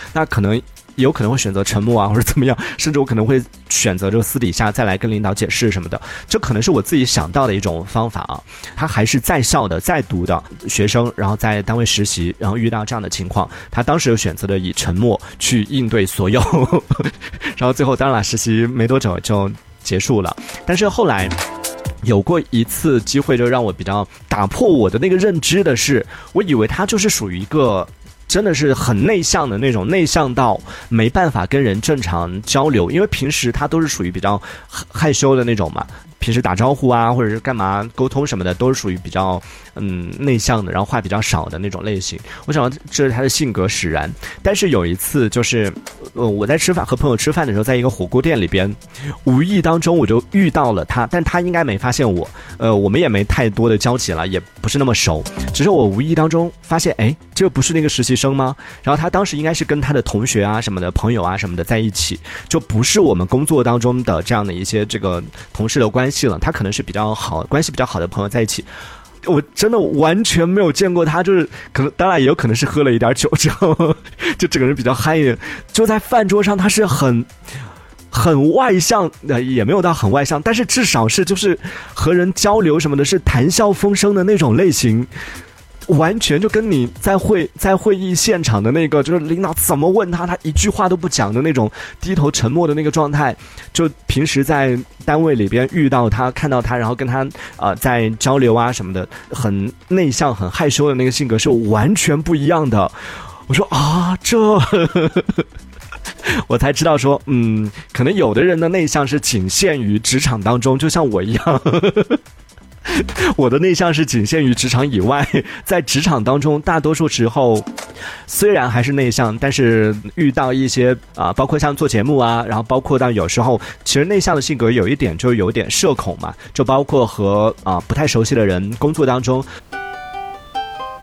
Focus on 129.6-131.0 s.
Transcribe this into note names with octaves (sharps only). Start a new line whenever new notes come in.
G4 F#5
D5
G4
D5
A4 G5
C5 D#5